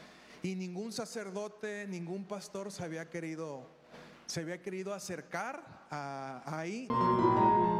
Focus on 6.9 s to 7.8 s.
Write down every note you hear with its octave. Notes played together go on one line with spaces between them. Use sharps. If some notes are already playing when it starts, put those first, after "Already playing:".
Already playing: B2 A#3 C6
F#3 C6
A2 B5
G#3 A#5
F3
A5